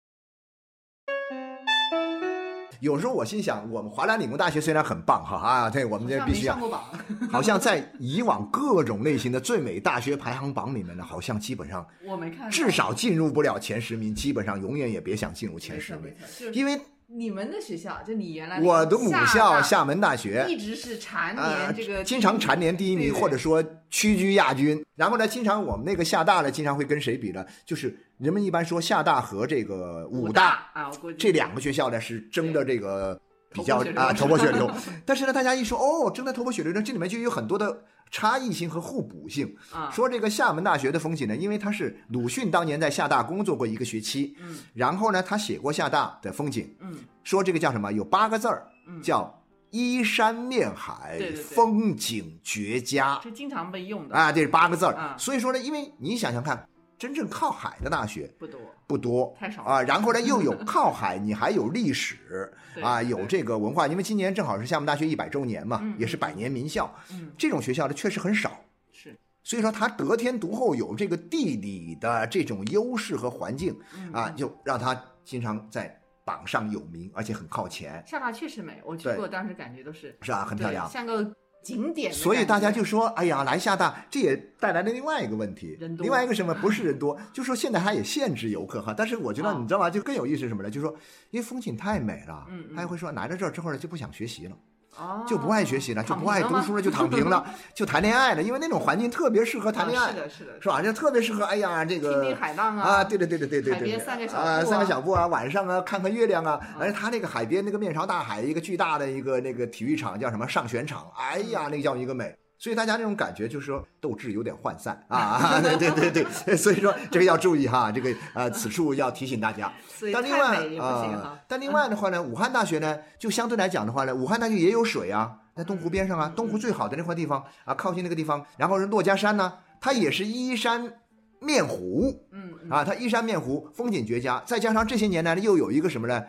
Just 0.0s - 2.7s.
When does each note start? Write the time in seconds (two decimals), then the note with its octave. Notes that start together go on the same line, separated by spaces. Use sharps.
1.08 C#5
1.30 C4
1.67 A5
1.92 E4
2.22 F#4